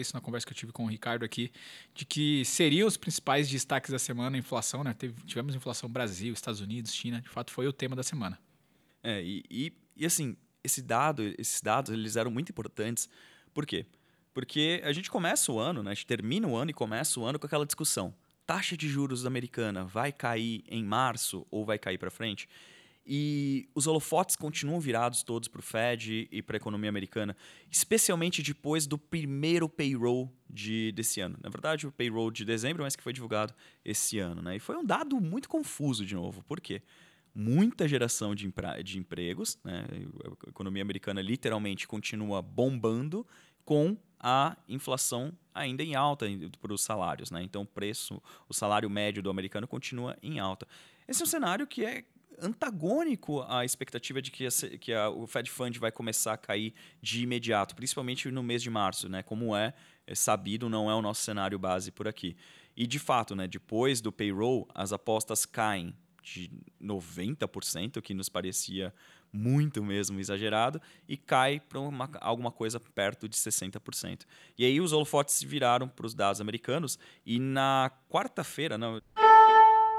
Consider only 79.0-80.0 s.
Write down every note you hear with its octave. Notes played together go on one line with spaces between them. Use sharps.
A4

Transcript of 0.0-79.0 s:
isso na conversa que eu tive com o Ricardo aqui, de que seriam os principais destaques da semana a inflação, né? Teve, tivemos inflação Brasil, Estados Unidos, China, de fato foi o tema da semana. É, e, e, e assim, esse dado, esses dados, eles eram muito importantes. Por quê? Porque a gente começa o ano, né? A gente termina o ano e começa o ano com aquela discussão. Taxa de juros americana vai cair em março ou vai cair para frente? E os holofotes continuam virados todos para o Fed e para a economia americana, especialmente depois do primeiro payroll de, desse ano. Na verdade, o payroll de dezembro, mas que foi divulgado esse ano. Né? E foi um dado muito confuso de novo. Por quê? Muita geração de, de empregos, né? a economia americana literalmente continua bombando com a inflação ainda em alta para os salários. Né? Então, o preço, o salário médio do americano continua em alta. Esse é um cenário que é antagônico à expectativa de que, a, que a, o Fed Fund vai começar a cair de imediato, principalmente no mês de março, né? Como é, é sabido, não é o nosso cenário base por aqui. E de fato, né, depois do payroll, as apostas caem de 90%, que nos parecia muito mesmo exagerado, e cai para alguma coisa perto de 60%. E aí os holofotes se viraram para os dados americanos, e na quarta-feira, na,